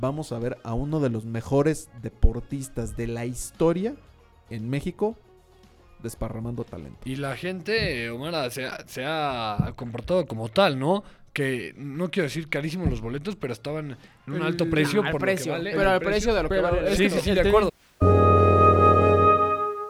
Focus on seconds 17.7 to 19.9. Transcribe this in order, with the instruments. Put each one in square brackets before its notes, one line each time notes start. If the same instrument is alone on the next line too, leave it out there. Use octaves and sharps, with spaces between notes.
[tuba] D#1 [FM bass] F#2 [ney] G#4 [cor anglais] D#5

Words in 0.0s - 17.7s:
vamos a ver a uno de los mejores deportistas de la historia en México desparramando talento. Y la gente, Omar, se se ha comportado como tal, ¿no? Que no quiero decir carísimos los boletos, pero estaban en un alto precio por precio, lo que vale. pero el al precio de lo que vale. es Sí, que sí, sí, el de acuerdo.